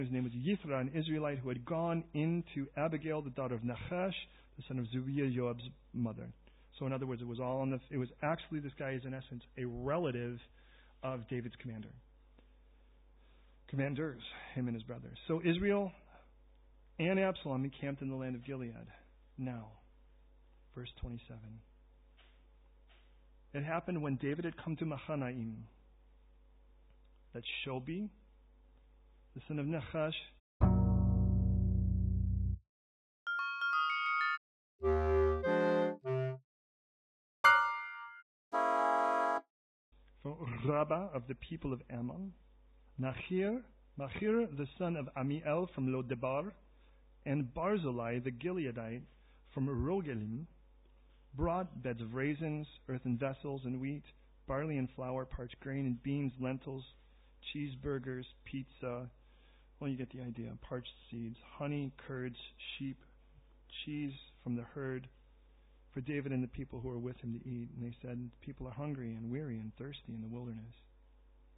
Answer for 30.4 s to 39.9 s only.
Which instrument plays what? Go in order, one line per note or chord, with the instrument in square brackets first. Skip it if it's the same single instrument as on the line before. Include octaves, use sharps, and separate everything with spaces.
[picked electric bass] B1 F#2 A#2 F#3
[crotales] F6
C#6
F6
D#6
C#7
C#7
A6
[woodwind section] D#2 G4
F3 G#3 D4 F#4 G#4 C5
C3
[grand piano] A#5 D6 F6 F#6 C7
[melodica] A#3 C#4 E4 G#4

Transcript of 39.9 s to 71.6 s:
from Rabbah of the people of Ammon, Nachir, Machir, the son of Amiel from Lodebar, and Barzillai the Gileadite from Rogelim, brought beds of raisins, earthen vessels, and wheat, barley and flour, parched grain and beans, lentils, cheeseburgers, pizza. Well, you get the idea. Parched seeds, honey, curds, sheep, cheese from the herd for David and the people who were with him to eat. And they said, People are hungry and weary and thirsty in the wilderness.